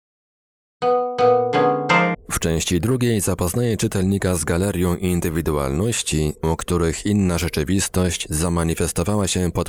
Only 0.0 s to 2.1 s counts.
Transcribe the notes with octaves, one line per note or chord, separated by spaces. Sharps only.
B3
A#2 B3
D3 G#3 B3 C#4
F3 G#3 D#4 A#4 C5 D5